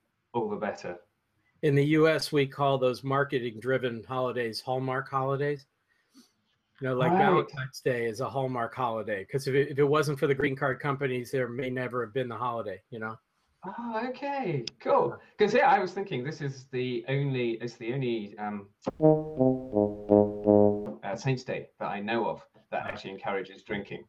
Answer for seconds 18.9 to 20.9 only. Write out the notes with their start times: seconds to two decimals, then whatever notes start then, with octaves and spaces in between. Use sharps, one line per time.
19.01 D#3
19.38 C3
19.73 G#2
20.10 G#2
20.46 G#2